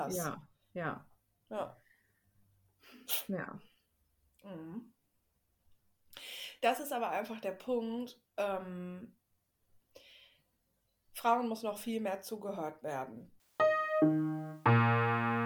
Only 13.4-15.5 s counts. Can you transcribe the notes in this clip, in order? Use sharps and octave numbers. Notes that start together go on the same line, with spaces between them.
D#5
D#3
A#2